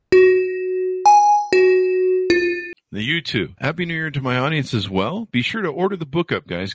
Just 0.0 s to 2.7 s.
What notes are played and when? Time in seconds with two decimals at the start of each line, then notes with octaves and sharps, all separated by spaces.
0.12 F#4
1.06 G#5
1.53 F#4
2.30 F4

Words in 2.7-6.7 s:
You too. Happy New Year to my audience as well. Be sure to order the book up, guys.